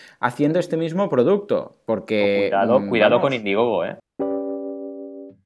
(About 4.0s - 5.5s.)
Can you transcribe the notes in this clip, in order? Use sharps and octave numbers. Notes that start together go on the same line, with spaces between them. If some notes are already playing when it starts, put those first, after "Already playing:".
C#4 G4 B4 D5